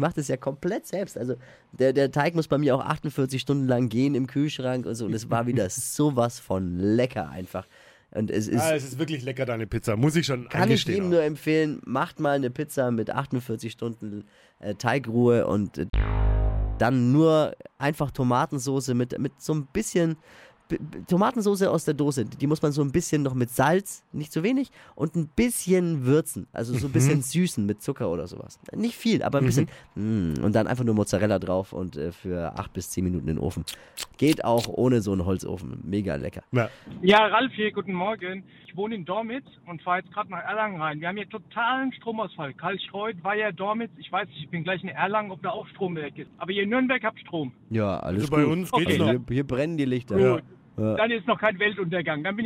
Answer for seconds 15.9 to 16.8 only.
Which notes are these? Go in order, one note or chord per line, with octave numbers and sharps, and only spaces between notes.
G#1